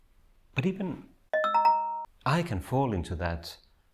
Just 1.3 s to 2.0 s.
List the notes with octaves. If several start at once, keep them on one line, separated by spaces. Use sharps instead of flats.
D#5
E6
A#5
A#5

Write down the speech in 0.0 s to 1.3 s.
But even